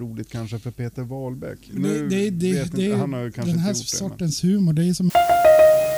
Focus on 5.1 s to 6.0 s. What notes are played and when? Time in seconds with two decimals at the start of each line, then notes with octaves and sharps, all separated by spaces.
5.15 F5
5.29 F5
5.45 D#5
5.59 D#5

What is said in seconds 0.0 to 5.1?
roligt kanske för Peter Wahlbeck. Nu det, det, vet inte, han har kanske den här inte gjort det. men- sortens humor, det är som